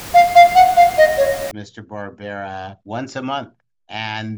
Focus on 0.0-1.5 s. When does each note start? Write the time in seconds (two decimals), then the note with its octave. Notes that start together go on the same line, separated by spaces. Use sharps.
0.14 F5
0.35 F5
0.55 F#5
0.77 F5
0.98 D#5
1.18 C#5